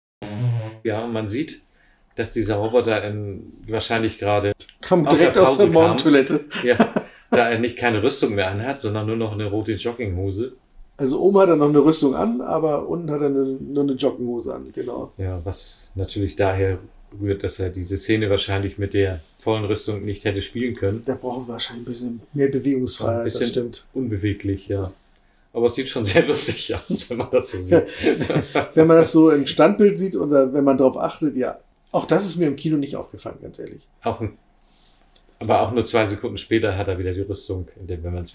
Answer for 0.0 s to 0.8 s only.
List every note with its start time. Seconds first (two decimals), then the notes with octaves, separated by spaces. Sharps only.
0.22 G#2
0.38 B2
0.48 A#2
0.58 A2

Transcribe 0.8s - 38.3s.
ja, und man sieht, dass dieser Roboter in, wahrscheinlich gerade Kam aus direkt der aus der kam. Morgentoilette. Ja, da er nicht keine Rüstung mehr anhat, sondern nur noch eine rote Jogginghose. Also oben hat er noch eine Rüstung an, aber unten hat er eine, nur eine Jogginghose an, genau. Ja, was natürlich daher rührt, dass er diese Szene wahrscheinlich mit der vollen Rüstung nicht hätte spielen können. Da brauchen wir wahrscheinlich ein bisschen mehr Bewegungsfreiheit, Ein das bisschen stimmt. unbeweglich, ja. Aber es sieht schon sehr lustig aus, wenn man das so sieht. wenn man das so im Standbild sieht oder wenn man darauf achtet, ja. Auch das ist mir im Kino nicht aufgefallen, ganz ehrlich. Auch aber auch nur zwei Sekunden später hat er wieder die Rüstung, dem, wenn man es